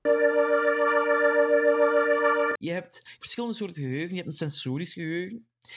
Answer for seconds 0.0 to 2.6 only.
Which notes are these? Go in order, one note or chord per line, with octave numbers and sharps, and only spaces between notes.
D4 A#4 D5